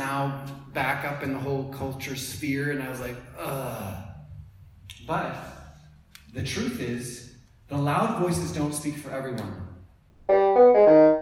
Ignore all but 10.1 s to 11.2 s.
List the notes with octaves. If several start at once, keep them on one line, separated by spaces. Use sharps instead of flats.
G3
B3
G#3
D#3